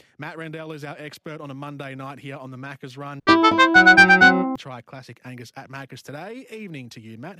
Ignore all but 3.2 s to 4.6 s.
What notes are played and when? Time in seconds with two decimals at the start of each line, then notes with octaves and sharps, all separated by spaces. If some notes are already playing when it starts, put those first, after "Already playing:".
3.28 E4 G4
3.44 A4
3.51 E4
3.59 C5
3.75 F#3 F#5
3.86 F#5
3.97 F#3 G5
4.10 G5
4.21 C4 F#5